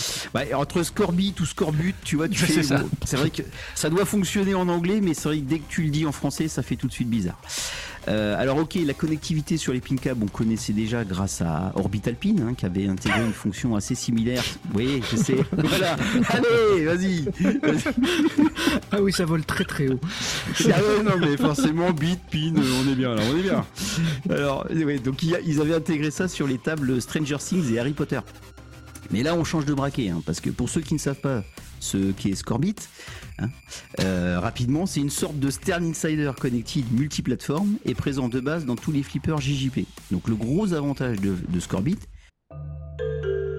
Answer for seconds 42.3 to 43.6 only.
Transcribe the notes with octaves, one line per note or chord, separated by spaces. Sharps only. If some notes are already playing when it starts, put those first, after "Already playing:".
D#2 D3
D#2 D3 A4 B4
G4 A4